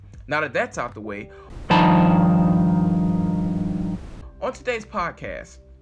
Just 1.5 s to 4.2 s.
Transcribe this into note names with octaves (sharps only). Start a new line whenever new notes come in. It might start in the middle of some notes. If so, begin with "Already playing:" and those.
G2 D#3 F3 D#4 A5 B5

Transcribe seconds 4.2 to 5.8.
on today's podcast,